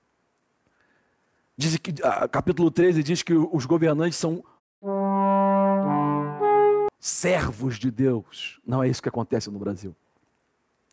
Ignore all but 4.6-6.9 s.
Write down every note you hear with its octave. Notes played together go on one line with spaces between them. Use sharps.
G3
D3
G#4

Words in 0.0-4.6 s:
Diz que, capítulo 13 diz que os governantes são